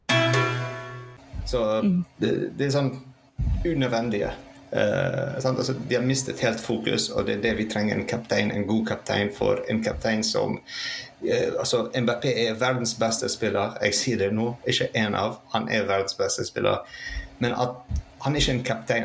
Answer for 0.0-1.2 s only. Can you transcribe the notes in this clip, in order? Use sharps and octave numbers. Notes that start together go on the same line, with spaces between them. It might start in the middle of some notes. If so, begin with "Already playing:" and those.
B2 E4
B2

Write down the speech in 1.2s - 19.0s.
Så mm. det, det, er sånn unødvendige. Eh, altså, de har mistet helt fokus, og det er det vi trenger en kaptein, en god kaptein for. En kaptein som eh, altså MBP er verdens beste spiller. Jeg sier det nå, ikke én av. Han er verdens beste spiller. Men at han er ikke en kaptein.